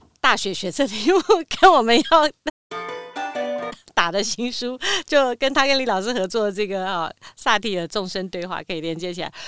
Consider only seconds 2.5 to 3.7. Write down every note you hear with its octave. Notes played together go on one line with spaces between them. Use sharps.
F3 A4
B4
D4 G5 A5
B3 D5
F3 A#4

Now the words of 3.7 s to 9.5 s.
打的新书，就跟他跟李老师合作的这个啊萨提的众生对话可以连接起来。